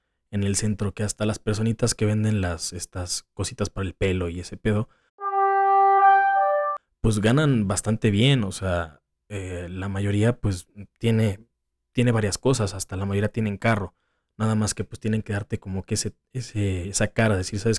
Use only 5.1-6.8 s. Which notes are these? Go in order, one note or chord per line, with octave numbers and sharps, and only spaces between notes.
G4
G5
D5